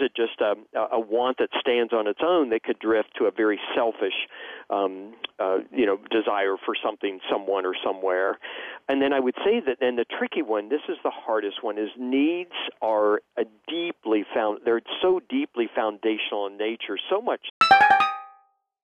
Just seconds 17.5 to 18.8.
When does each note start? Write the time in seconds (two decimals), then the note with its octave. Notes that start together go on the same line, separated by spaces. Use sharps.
17.61 E6
17.71 G5
17.81 G#5
17.90 G5
18.00 D#6